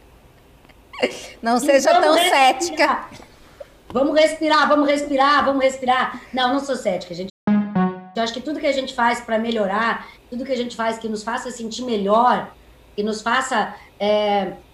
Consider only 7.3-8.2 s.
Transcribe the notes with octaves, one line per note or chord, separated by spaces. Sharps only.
G#3
F#3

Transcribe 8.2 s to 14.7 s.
Eu acho que tudo que a gente faz para melhorar, tudo que a gente faz que nos faça sentir melhor, que nos faça é,